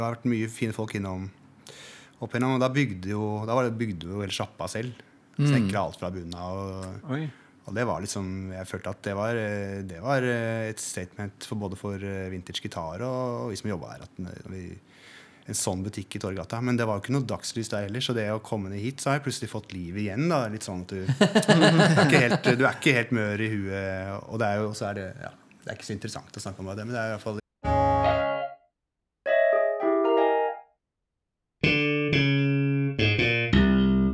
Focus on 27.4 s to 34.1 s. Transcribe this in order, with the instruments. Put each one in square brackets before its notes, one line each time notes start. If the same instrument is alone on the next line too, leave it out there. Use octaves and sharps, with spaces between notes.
[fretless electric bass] G#1 D#2 [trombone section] C#3 C#4 [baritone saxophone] G#3
[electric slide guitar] D#5 F5
[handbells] C#5 D#5 E5
G#4
E4 G4 E5 G5
A#4 F5 A#5
D#5 F5 G5 G#5
[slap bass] D3
C#3
G#2
A#2
C2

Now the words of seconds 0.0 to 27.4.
Har vært mye fine folk innom. Opp igjennom, og da bygde jo, da var det bygde jo hele sjappa selv. Snekra alt fra bunnen av. Og, det var liksom Jeg følte at det var, eh, det var eh, et statement for både for eh, vintage gitar og, vi som jobba her. At vi, en sånn butikk i Torgata. Men det var jo ikke noe dagslys der heller, så det å komme ned hit, så har jeg plutselig fått liv igjen. da Litt sånn at du, er ikke helt, du er ikke helt mør i huet. Og det er jo så er det ja, Det er ikke så interessant å snakke om det, men det er i hvert fall